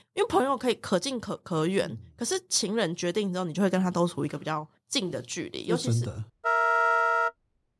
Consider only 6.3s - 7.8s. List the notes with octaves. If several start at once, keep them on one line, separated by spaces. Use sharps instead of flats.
A#4 E5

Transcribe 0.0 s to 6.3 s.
因为朋友可以可近可可远，可是情人决定之后，你就会跟他都处于一个比较近的距离，尤其是。